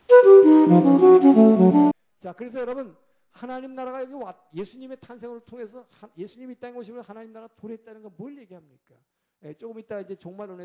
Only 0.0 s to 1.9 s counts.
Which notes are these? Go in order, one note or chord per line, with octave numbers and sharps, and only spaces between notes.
B4
G4
D#4
F3
C#4
F#4
C#4
A3
F#3
D4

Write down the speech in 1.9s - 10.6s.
자, 그래서 여러분 하나님 나라가 여기 왔, 예수님의 탄생을 통해서 예수님이 이 땅에 오시면 하나님 나라 도래했다는 건뭘 얘기합니까? 예, 조금 이따 이제 종말론에